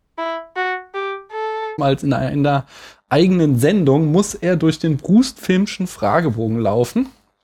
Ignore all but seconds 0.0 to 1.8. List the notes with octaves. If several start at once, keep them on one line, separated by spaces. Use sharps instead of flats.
E4
F#4
G4
A4